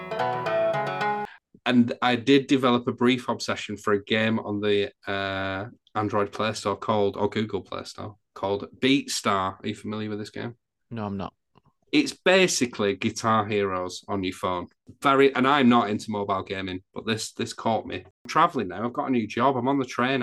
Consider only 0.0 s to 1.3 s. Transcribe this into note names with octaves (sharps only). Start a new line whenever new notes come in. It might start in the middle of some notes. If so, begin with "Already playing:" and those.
Already playing: E2 F#3
A3
B2 B3
E2
A2 A3
C#3 G#3
F#3
G#3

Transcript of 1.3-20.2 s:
And I did develop a brief obsession for a game on the uh, Android Play Store called, or Google Play Store called Beatstar. Are you familiar with this game? No, I'm not. It's basically Guitar Heroes on your phone. Very, and I'm not into mobile gaming, but this this caught me. I'm traveling now. I've got a new job. I'm on the train.